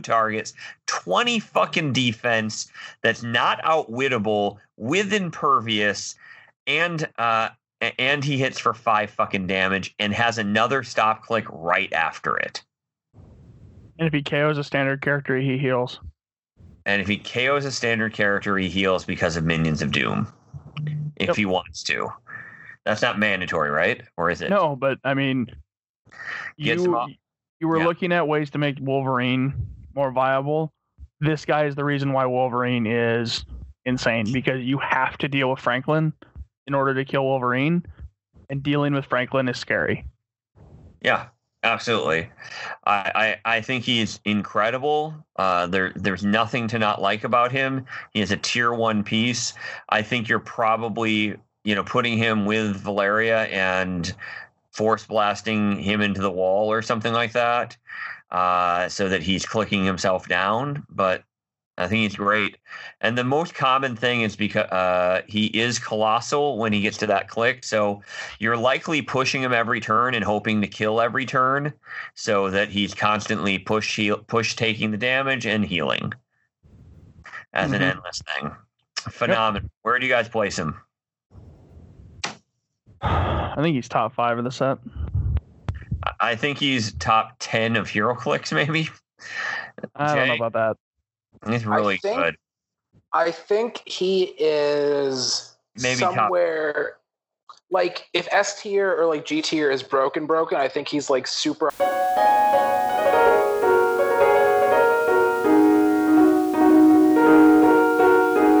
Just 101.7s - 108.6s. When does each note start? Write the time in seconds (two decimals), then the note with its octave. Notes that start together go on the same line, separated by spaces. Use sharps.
101.80 C#5 F#5
102.17 D#5 G#5
102.53 C#5 F#5
102.89 F#5
102.98 D#5
103.05 C#5
103.13 A#4 D#5
103.26 G#4 C#5
103.62 F#4 A#4
103.99 C#5
104.10 A#4
104.20 G#4 C#5
104.35 C#5 F#5
104.62 C#5
104.71 A#4 D#5
105.08 F#4 A#4
105.44 D#4 G#4
106.07 D#4
106.17 F#4
106.54 D#4
106.61 F#4
106.69 D#4
106.90 F#4
107.16 A#4
107.26 D#4 G#4
107.62 F#4 A#4
107.99 F#4 A#4
108.36 D#4 G#4